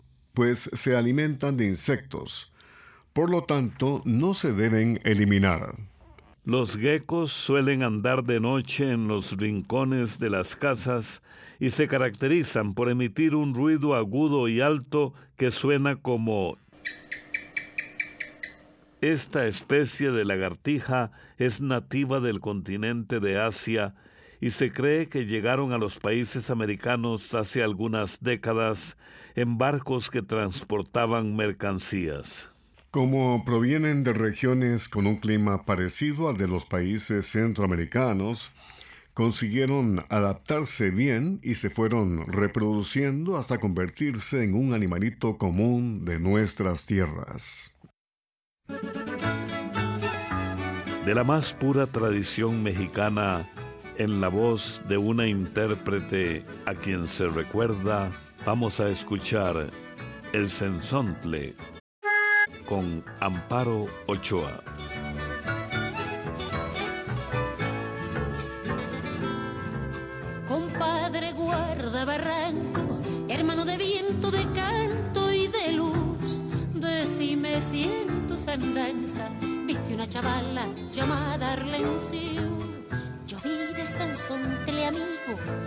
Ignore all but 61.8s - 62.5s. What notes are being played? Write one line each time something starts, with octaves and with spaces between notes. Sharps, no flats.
G#4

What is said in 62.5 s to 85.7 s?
con Amparo Ochoa. Compadre, guarda barranco, hermano de viento, de canto y de luz. Decime si en tus andanzas viste una chavala llamada Arlencio. Yo vi de Sansón amigo,